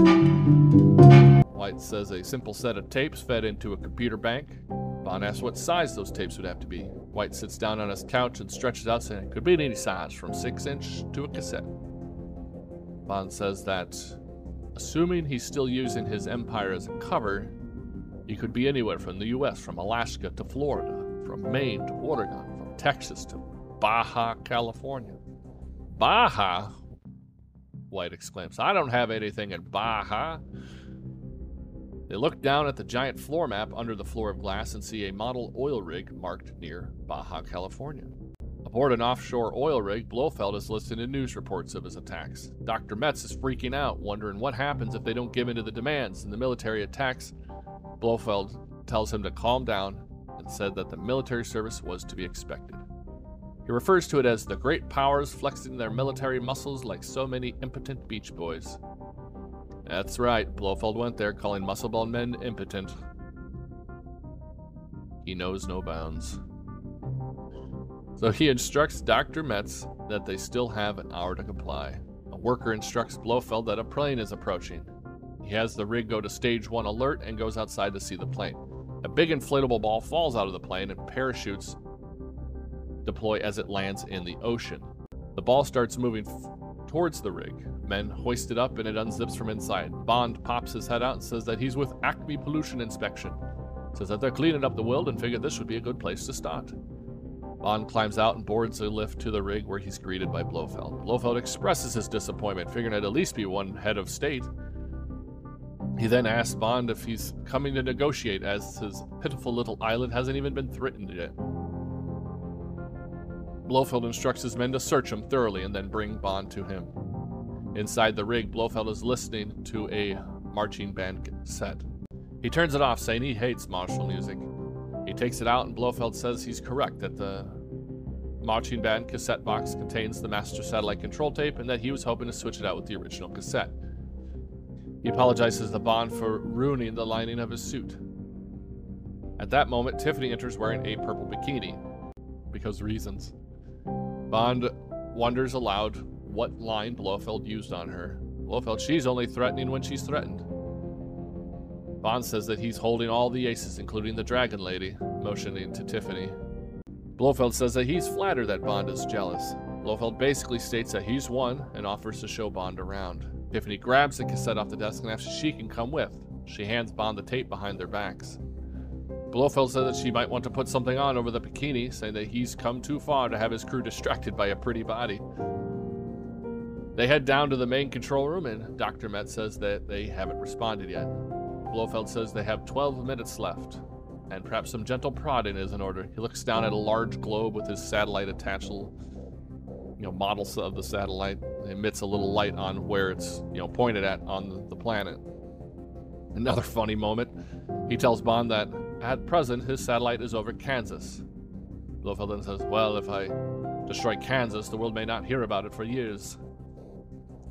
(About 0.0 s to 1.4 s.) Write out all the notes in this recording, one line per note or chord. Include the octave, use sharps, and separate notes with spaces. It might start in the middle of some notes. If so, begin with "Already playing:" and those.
Already playing: F#3 E4
G1
D3
G2
C#2 F4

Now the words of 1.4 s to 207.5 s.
Whyte says a simple set of tapes fed into a computer bank. Bond asks what size those tapes would have to be. Whyte sits down on his couch and stretches out, saying it could be any size, from 6 inch to a cassette. Bond says that Assuming he's still using his empire as a cover, he could be anywhere from the US, from Alaska to Florida, from Maine to Oregon, from Texas to Baja, California. Baja? Whyte exclaims. I don't have anything in Baja. They look down at the giant floor map under the floor of glass and see a model oil rig marked near Baja, California. Aboard an offshore oil rig, Blofeld is listening to news reports of his attacks. Dr. Metz is freaking out, wondering what happens if they don't give in to the demands and the military attacks. Blofeld tells him to calm down and said that the military service was to be expected. He refers to it as the great powers flexing their military muscles like so many impotent beach boys. That's right, Blofeld went there calling muscle-bound men impotent. He knows no bounds. So he instructs Dr. Metz that they still have an hour to comply. A worker instructs Blofeld that a plane is approaching. He has the rig go to stage one alert and goes outside to see the plane. A big inflatable ball falls out of the plane and parachutes deploy as it lands in the ocean. The ball starts moving f- towards the rig. Men hoist it up and it unzips from inside. Bond pops his head out and says that he's with Acme Pollution Inspection. Says that they're cleaning up the world and figured this would be a good place to start. Bond climbs out and boards a lift to the rig where he's greeted by Blofeld. Blofeld expresses his disappointment, figuring it'd at least be one head of state. He then asks Bond if he's coming to negotiate, as his pitiful little island hasn't even been threatened yet. Blofeld instructs his men to search him thoroughly and then bring Bond to him. Inside the rig, Blofeld is listening to a marching band set. He turns it off, saying he hates martial music. He takes it out, and Blofeld says he's correct that the marching band cassette box contains the master satellite control tape and that he was hoping to switch it out with the original cassette. He apologizes to Bond for ruining the lining of his suit. At that moment, Tiffany enters wearing a purple bikini. Because reasons. Bond wonders aloud what line Blofeld used on her. Blofeld, she's only threatening when she's threatened. Bond says that he's holding all the aces, including the Dragon Lady, motioning to Tiffany. Blofeld says that he's flattered that Bond is jealous. Blofeld basically states that he's won and offers to show Bond around. Tiffany grabs the cassette off the desk and asks if she can come with. She hands Bond the tape behind their backs. Blofeld says that she might want to put something on over the bikini, saying that he's come too far to have his crew distracted by a pretty body. They head down to the main control room, and Dr. Metz says that they haven't responded yet. Blofeld says they have 12 minutes left, and perhaps some gentle prodding is in order. He looks down at a large globe with his satellite attached, you know, models of the satellite. Emits a little light on where it's, you know, pointed at on the planet. Another funny moment. He tells Bond that at present his satellite is over Kansas. Blofeld then says, "Well, if I destroy Kansas, the world may not hear about it for years."